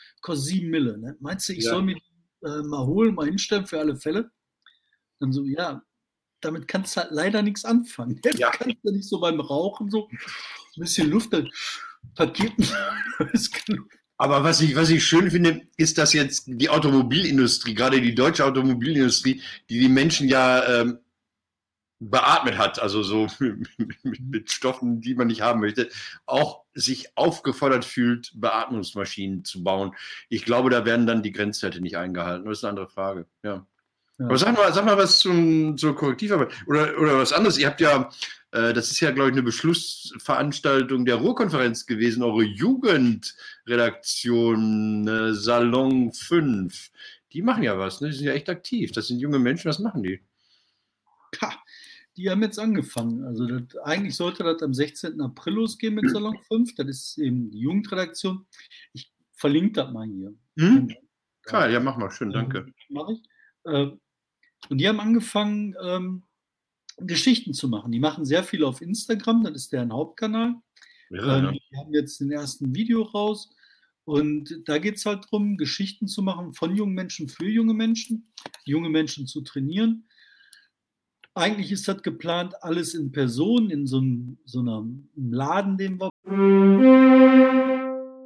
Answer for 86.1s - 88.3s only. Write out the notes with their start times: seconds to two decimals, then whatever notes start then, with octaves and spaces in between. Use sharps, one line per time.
86.30 G3
86.82 C4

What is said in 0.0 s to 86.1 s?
kostet sieben Mille. Ne? Meinst du, ich ja. soll mir die äh, mal holen, mal hinstellen für alle Fälle? Dann so, ja, damit kannst du halt leider nichts anfangen. Ne? Ja. Du kannst ja nicht so beim Rauchen so ein bisschen Luft, dann Paketen. Aber was ich, was ich schön finde, ist, dass jetzt die Automobilindustrie, gerade die deutsche Automobilindustrie, die die Menschen ja ähm, beatmet hat, also so mit, mit, Stoffen, die man nicht haben möchte, auch sich aufgefordert fühlt, Beatmungsmaschinen zu bauen. Ich glaube, da werden dann die Grenzwerte nicht eingehalten. Das ist eine andere Frage. Ja. ja. Aber sag mal, sag mal was zum, zur Korrektivarbeit oder, oder was anderes. Ihr habt ja, äh, das ist ja, glaube ich, eine Beschlussveranstaltung der Ruhrkonferenz gewesen, eure Jugendredaktion äh, Salon 5. Die machen ja was, ne? Die sind ja echt aktiv. Das sind junge Menschen, was machen die? Ha die haben jetzt angefangen. Also das, eigentlich sollte das am 16. April losgehen mit Salon 5. Das ist eben die Jugendredaktion. Ich verlinke das mal hier. Mhm. Geil, ja, mach mal, schön, danke. Ähm, mach ich. Äh, und die haben angefangen, ähm, Geschichten zu machen. Die machen sehr viel auf Instagram, das ist deren Hauptkanal. Ja, ähm, ja. Die haben jetzt den ersten Video raus. Und da geht es halt darum, Geschichten zu machen von jungen Menschen für junge Menschen, junge Menschen zu trainieren. Eigentlich ist das geplant, alles in Person, in so einem, so einem Laden, den wir